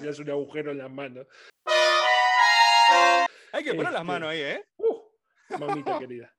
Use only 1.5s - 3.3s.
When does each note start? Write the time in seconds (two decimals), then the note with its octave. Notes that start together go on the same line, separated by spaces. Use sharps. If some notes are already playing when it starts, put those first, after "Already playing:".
1.68 F4 B4 D5 D#5
2.01 F#5 A#5 B5
2.37 F5 G#5 A#5
2.89 C#4 F4 C5 F5 A#5